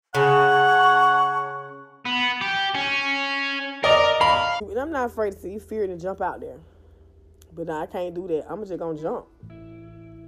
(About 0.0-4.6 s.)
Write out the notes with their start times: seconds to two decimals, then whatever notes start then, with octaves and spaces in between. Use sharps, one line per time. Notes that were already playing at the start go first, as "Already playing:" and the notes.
0.15 C#3 C#5 F#5 A5 C#6
2.05 B3
2.41 G4
2.75 C#4
3.84 A#4 D5 D#5
4.21 F5 B5